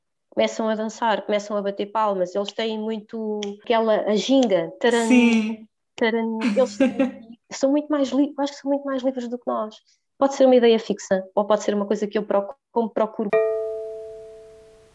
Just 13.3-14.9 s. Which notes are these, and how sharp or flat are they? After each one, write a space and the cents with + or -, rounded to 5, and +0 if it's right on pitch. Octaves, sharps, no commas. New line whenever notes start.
A4 +0 E5 +0